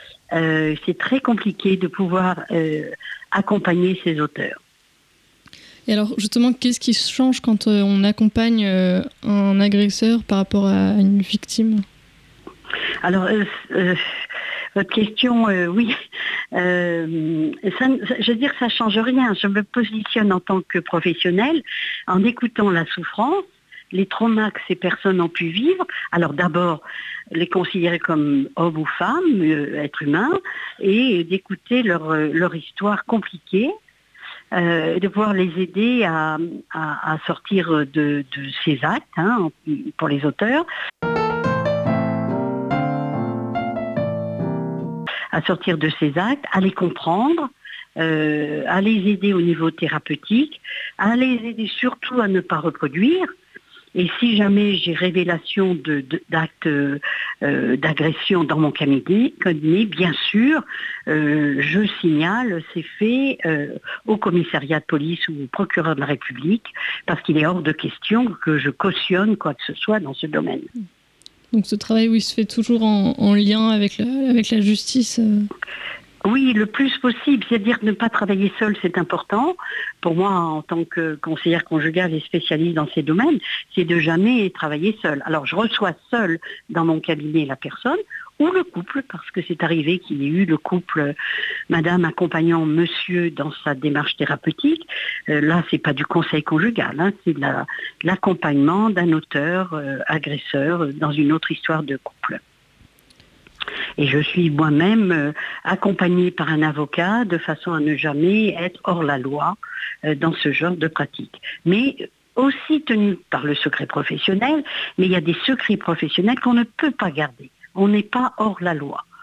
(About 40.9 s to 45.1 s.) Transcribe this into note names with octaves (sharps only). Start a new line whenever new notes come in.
E3 A#3 A#4
A4
A#4
A2 E3 A3 C5
D5
A2 E3 A3 C4 E5
C3 G3 A#3
D3 A3 C4 F5
A#2 A3 C4
A#2 A3 C4 F5
E5
A2 E3 A3 D5
C3 E3 G3 A#3
E3 A#3